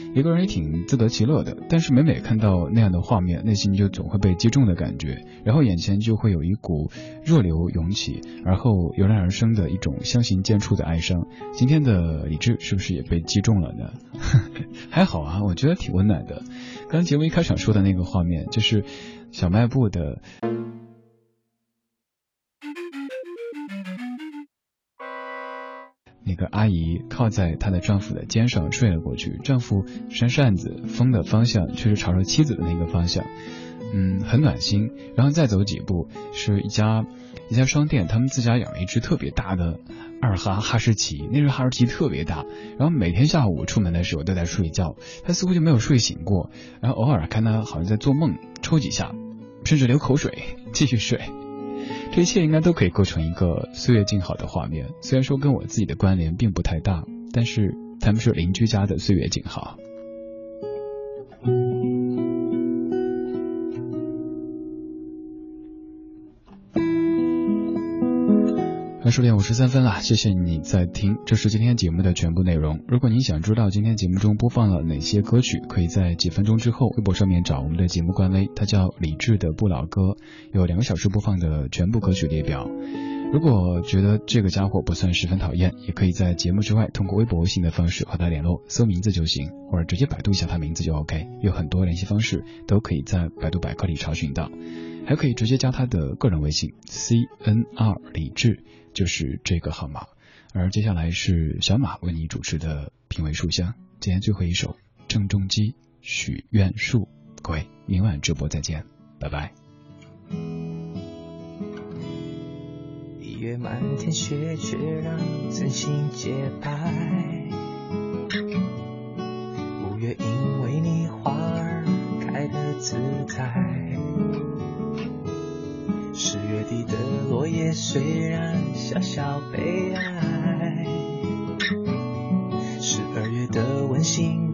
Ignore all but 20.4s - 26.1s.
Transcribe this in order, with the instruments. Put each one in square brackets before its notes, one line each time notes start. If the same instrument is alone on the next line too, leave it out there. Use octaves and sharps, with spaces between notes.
[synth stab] A#2 A3 A#3 F4
[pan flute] D4
F4
C#4
C5
F4
A#4
D4
G3
F#3
B3
D#4
D4
[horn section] C4 B4 C#5 D#5 B5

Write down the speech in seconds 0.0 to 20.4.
一个人也挺自得其乐的。但是每每看到那样的画面，内心就总会被击中的感觉，然后眼前就会有一股热流涌起，而后油然而生的一种相形见绌的哀伤。今天的李智是不是也被击中了呢？还好啊，我觉得挺温暖的。刚节目一开场说的那个画面，就是小卖部的。